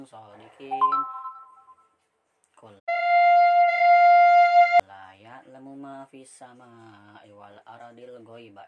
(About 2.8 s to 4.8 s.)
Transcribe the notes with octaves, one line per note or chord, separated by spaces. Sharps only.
F5
F5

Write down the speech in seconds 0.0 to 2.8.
sadiqin. Qul